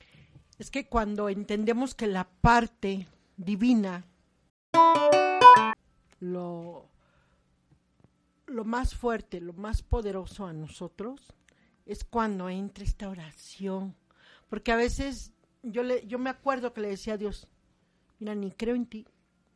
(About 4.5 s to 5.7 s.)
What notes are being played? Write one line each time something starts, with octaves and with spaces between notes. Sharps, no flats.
E4
D4
F#4
B4
A3